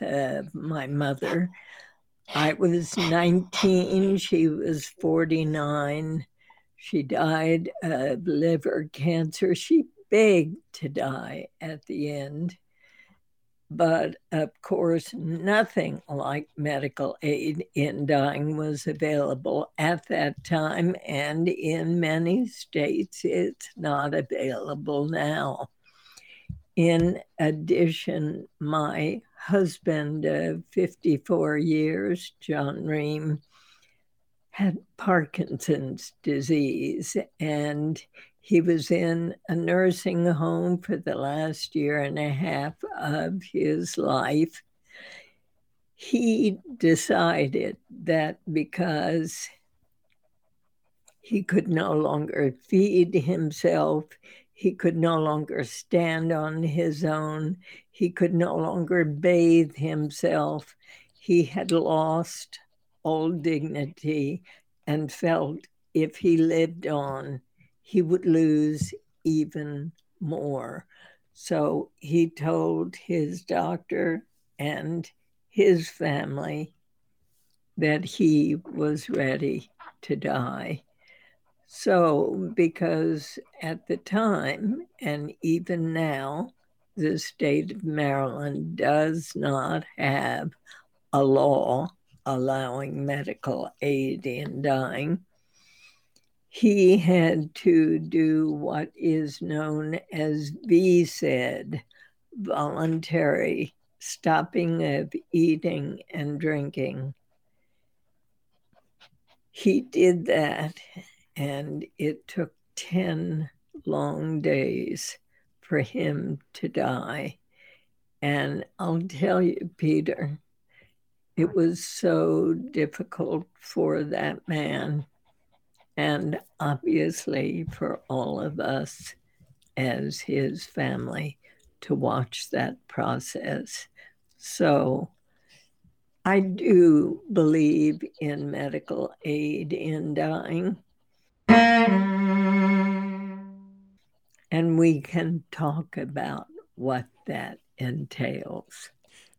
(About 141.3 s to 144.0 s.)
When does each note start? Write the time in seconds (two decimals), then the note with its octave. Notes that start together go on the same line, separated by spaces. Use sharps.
141.48 A#3
141.88 G3